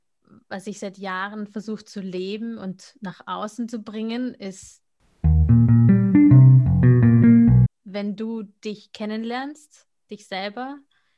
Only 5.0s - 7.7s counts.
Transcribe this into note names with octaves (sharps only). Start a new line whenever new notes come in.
D#2
A#2
A#2
G3
D4
C3
F1
B2
A#2
A#3
B1